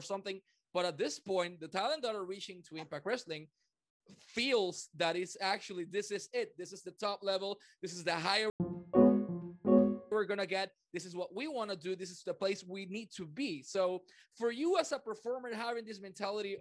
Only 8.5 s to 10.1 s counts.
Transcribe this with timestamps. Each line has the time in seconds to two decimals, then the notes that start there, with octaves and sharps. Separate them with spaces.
8.60 F3
8.94 G#3 B3 F#4 C#5
9.28 F3
9.65 G#3 B3 F#4 C#5